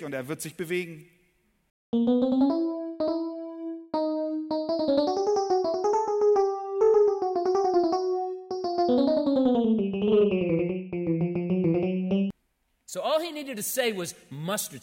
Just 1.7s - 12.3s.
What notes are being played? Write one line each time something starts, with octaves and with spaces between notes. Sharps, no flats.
A#3
B3
C4
C4
C#4
E4
D#4
E4
D#4
D#4
E4
D#4
C#4
D4
F#4
G4
G#4
G4
F#4
E4
F#4
G#4
A4
G#4
G#4
G4
A4
G#4
G4
F#4
F4
F#4
G4
F#4
F4
E4
F#4
F#4
F4
F4
B3
C#4
D#4
D4
C#4
C4
B3
A#3
A3
G3
G3
G#3
A3
G#3
G3
F#3
F3
E3
F3
F#3
F3
E3
F3
F3
F#3
E3
F3
F#3
G3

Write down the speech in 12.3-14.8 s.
So all he needed to say was mustard